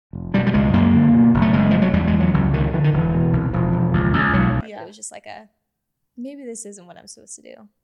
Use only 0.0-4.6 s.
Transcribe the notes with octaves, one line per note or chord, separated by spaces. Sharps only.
F1
B2 G3
G3
C#2 G#3
F#2 A#3
D3
B2
F#1
A3
F#1 G#3
C3 F3
F#3
E2 G3
G#3
E2
F#3
C#2 F#3
C3 D#3
D3 E3
D#3
E1 E3
B2
C2
E1 F3
E1
C#2
C#2
B1 F#3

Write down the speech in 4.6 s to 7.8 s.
But Yeah. it was just like a maybe this isn't what I'm supposed to do.